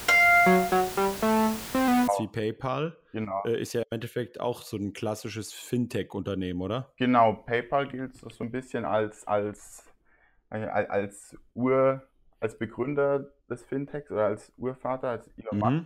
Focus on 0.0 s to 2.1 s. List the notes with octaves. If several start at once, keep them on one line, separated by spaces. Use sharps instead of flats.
F5
F#3
F#3
G3
A3
C4
B3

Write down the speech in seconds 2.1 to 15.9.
sowas wie PayPal, genau. äh, ist ja im Endeffekt auch so ein klassisches Fintech-Unternehmen, oder? Genau, PayPal gilt so ein bisschen als, als, äh, als Ur, als Begründer des Fintechs oder als Urvater, als Elon Musk mhm.